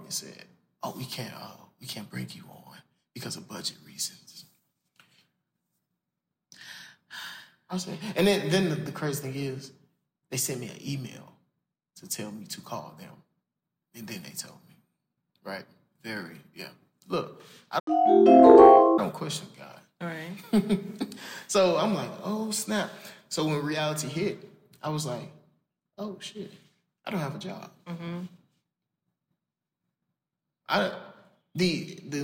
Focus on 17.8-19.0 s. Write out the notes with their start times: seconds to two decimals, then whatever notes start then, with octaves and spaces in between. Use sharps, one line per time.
17.87 D#4 F5 F#5
18.06 A3 F4 G4
18.26 C4 E4 F#4 C5 E5 F5
18.43 F4 G4 G#4 A#4 A5 C6
18.57 C5 E5 F5 G5 C6 C#6
18.77 E4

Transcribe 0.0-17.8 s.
me and said, "Oh, we can't, uh, we can't bring you on because of budget reasons." I said, and then then the, the crazy thing is, they sent me an email to tell me to call them, and then they told me, right? Very, yeah. Look, I